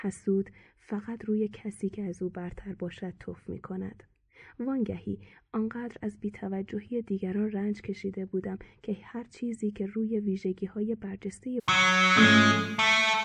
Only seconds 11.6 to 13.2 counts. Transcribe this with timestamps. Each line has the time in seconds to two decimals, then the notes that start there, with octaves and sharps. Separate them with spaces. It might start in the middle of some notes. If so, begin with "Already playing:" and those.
11.69 F#3
12.16 G#2 F3 G#3 A3 C#4
12.79 A3